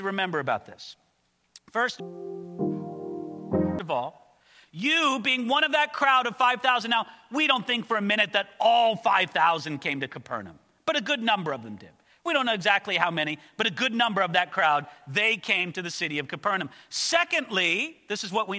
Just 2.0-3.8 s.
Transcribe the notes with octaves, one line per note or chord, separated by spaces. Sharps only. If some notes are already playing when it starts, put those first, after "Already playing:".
Already playing: F3 G4
D#3 G3 A#3 F4
F2 D#3 G3 C4 D#4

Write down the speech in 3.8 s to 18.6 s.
of all, you being one of that crowd of 5,000. Now, we don't think for a minute that all 5,000 came to Capernaum, but a good number of them did. We don't know exactly how many, but a good number of that crowd, they came to the city of Capernaum. Secondly, this is what we